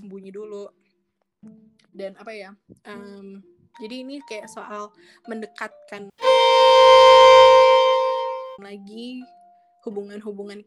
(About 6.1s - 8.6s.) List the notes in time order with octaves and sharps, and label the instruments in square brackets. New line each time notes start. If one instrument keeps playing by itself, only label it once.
[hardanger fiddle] A#4 C5